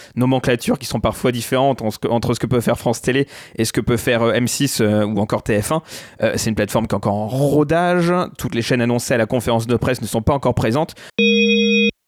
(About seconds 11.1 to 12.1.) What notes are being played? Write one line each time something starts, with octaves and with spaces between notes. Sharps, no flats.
G#3 A#4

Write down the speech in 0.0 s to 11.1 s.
nomenclatures qui sont parfois différentes entre ce, que, peut faire France Télé et ce que peut faire euh, M6 euh, ou encore TF1. Euh, c'est une plateforme qui est encore en rodage, toutes les chaînes annoncées à la conférence de presse ne sont pas encore présentes,